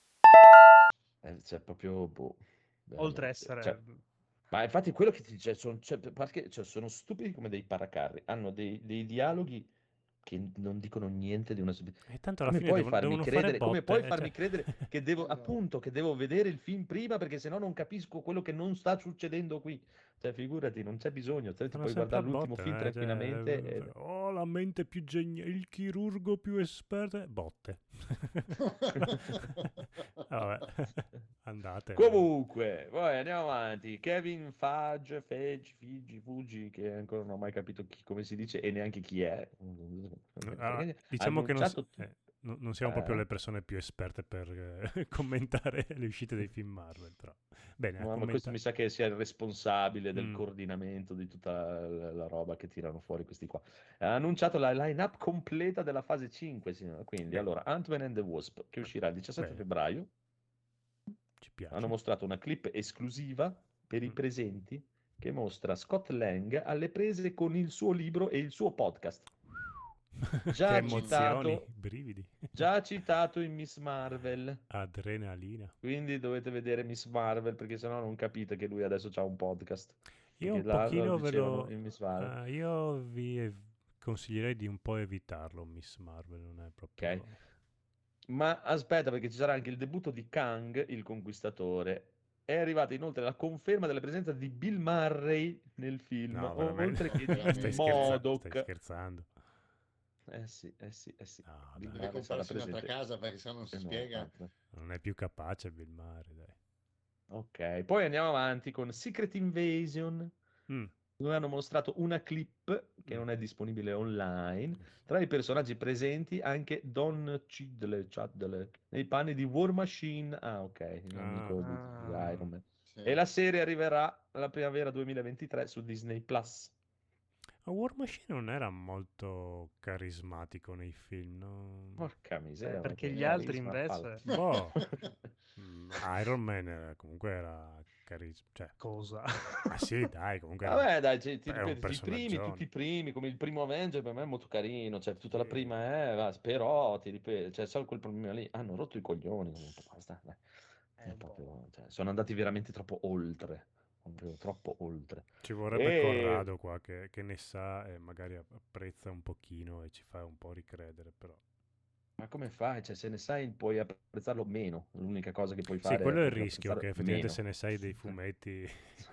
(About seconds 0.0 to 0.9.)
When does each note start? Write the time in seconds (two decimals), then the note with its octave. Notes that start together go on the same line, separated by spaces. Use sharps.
0.24 A5
0.34 E5
0.44 A5
0.53 F6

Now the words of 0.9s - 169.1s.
Eh, cioè, proprio, boh, Oltre a essere... Cioè, ma infatti quello che ti dice, sono, cioè, perché, cioè, sono stupidi come dei paracarri, hanno dei, dei dialoghi che non dicono niente di una. E tanto alla Come fine puoi devono, farmi credere, fare come puoi eh, farmi cioè- credere che devo, appunto, che devo vedere il film prima perché sennò non capisco quello che non sta succedendo qui. Cioè, figurati, non c'è bisogno, te ti puoi guardare l'ultimo botte, film eh, cioè, tranquillamente. eh, e- Oh, la mente più geniale, il chirurgo più esperto. eh, Botte. Vabbè, andate. Comunque, poi andiamo avanti. Kevin Fudge, Feggi, Figgi, Fuggi, che ancora non ho mai capito chi- come si dice e neanche chi è. Ah, diciamo che non, eh, non- siamo proprio Eh. le persone più esperte per eh, commentare le uscite dei film Marvel, però. Bene, No, ma commenta- questo mi sa che sia il responsabile del Mm. coordinamento di tutta la, la roba che tirano fuori questi qua. Ha annunciato la line-up completa della fase 5, signora. Quindi, allora, Ant-Man and the Wasp, che uscirà il 17 Beh. febbraio. ci piace. Hanno mostrato una clip esclusiva per i Mm. presenti che mostra Scott Lang alle prese con il suo libro e il suo podcast. Già che citato- emozioni, brividi, Già citato in Miss Marvel. adrenalina. Quindi dovete vedere Miss Marvel perché sennò non capite che lui adesso ha un podcast. Io un pochino ve lo... in Miss Marvel. Ah, io vi consiglierei di un po' evitarlo, Miss Marvel, non è proprio... Ok. Ma aspetta, perché ci sarà anche il debutto di Kang, il conquistatore. È arrivata inoltre la conferma della presenza di Bill Murray nel film, No, oltre che di Modok. stai scherzando. Eh sì, eh sì, eh sì. No, Bill. Deve comprarsi un'altra casa perché se no non si Eh no, spiega. altra. Non è più capace Bill Murray, dai. Ok, poi andiamo avanti con Secret Invasion, Mm. dove hanno mostrato una clip che non è disponibile online. Tra i personaggi presenti anche Don Chidle, Chadle, nei panni di War Machine. Ah, ok, l'amico di- di Ah. Iron Man. Sì. E la serie arriverà alla primavera 2023 su Disney Plus. Ma War Machine non era molto carismatico nei film, no? Porca miseria. Eh, perché gli altri invece... Boh. Mm, Iron Man era- comunque era carisma. Cioè, Cosa? ah sì, dai, comunque era- Vabbè, dai, ci- ti un ripeto, i primi, tutti i primi, come il primo Avenger per me è molto carino, cioè tutta la prima è, va, però ti ripeto, cioè solo quel problema lì, hanno rotto i coglioni, basta, dai. Eh, proprio- cioè, sono andati veramente troppo oltre, proprio troppo oltre. Ci vorrebbe E- Corrado qua che, che ne sa e magari apprezza un pochino e ci fa un po' ricredere, però. Ma come fai? Cioè, se ne sai puoi apprezzarlo meno, l'unica cosa che puoi Sì, fare quello è il rischio, che effettivamente meno. se ne sai dei fumetti...